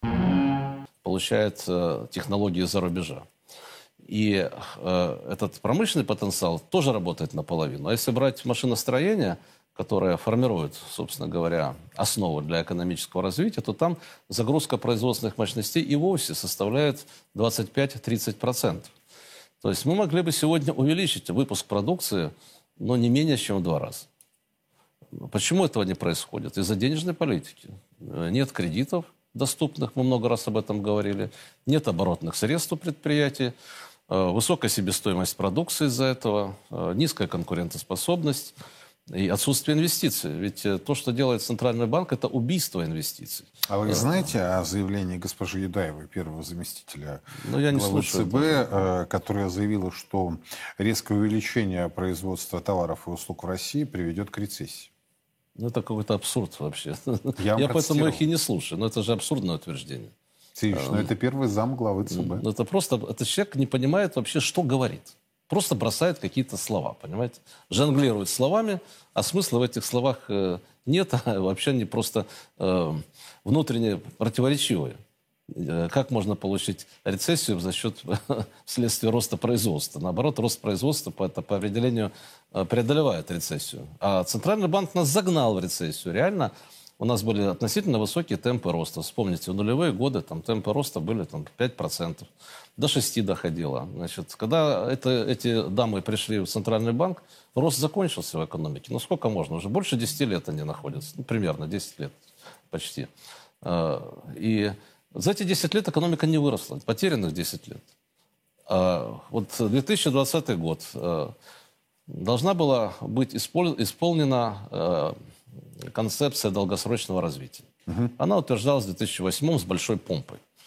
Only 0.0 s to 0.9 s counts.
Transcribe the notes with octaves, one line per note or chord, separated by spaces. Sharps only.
A#2
F2
F#3
C#3